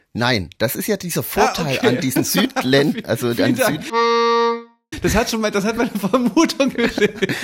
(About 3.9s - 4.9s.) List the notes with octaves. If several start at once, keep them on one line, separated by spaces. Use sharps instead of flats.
A#3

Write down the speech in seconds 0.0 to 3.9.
Nein, das ist ja dieser Vorteil Ah, okay. an diesen Südländern, also an Süd.